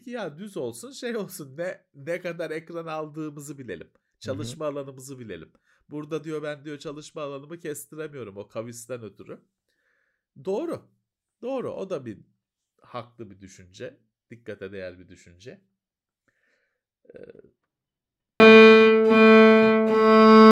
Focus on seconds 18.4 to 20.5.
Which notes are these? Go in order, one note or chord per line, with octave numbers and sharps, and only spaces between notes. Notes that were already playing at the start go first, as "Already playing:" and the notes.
Already playing: A3
A3
A3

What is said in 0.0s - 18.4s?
ki ya düz olsun şey olsun ne ne kadar ekran aldığımızı bilelim. Çalışma alanımızı bilelim. Burada diyor ben diyor çalışma alanımı kestiremiyorum o kavisten ötürü. Doğru. Doğru. O da bir haklı bir düşünce. Dikkate değer bir düşünce. Ee,